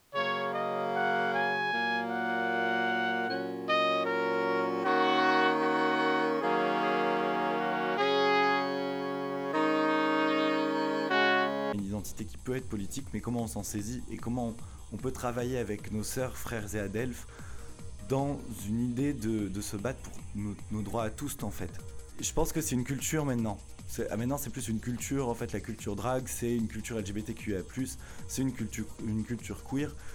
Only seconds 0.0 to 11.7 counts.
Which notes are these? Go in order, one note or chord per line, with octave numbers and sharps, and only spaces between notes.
C#3 F#3 A#3 C#5
D#5
F#5
G#5
A#2 F#3 A#3
F#5
A#2 F#3 C#4
D#5
A#4
D#3 A#3 C#4 F#4
F#4
D#3 F#3 A#3 C#4 G#4
G#4
G#4
F#4
C#3 F#3 C#4 G#4
D#3 G#3 C#4 D#4
C#3 G#3 C#4 F#4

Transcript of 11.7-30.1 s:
une identité qui peut être politique, mais comment on s'en saisit et comment on peut travailler avec nos sœurs, frères et adelphes dans une idée de, se battre pour nos droits à tous en fait. Je pense que c'est une culture maintenant. Ah, maintenant c'est plus une culture, en fait la culture drag c'est une culture LGBTQIA+, c'est une culture, une culture queer,